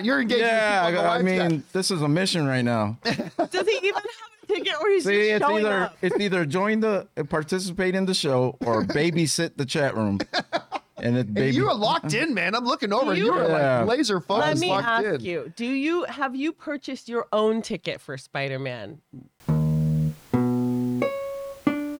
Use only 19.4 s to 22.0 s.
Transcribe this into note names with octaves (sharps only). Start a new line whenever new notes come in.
D#2
B2
C#5
D4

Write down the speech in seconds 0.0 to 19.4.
You're engaging with Yeah, people on the I live mean, chat. this is a mission right now. Does he even have a ticket or he's See, just it's showing either up? it's either join the participate in the show or babysit the chat room. And it And you are locked in man i'm looking over You you are Yeah. like laser Let me locked ask in you: Do you have you purchased your own ticket for Spider Man?